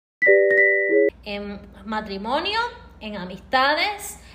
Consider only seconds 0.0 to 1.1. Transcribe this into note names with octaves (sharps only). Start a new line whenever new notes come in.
B6
G4 B4 D5 A#6
A#6
B6
E4 G#4 C#5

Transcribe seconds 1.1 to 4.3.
En matrimonio, en amistades,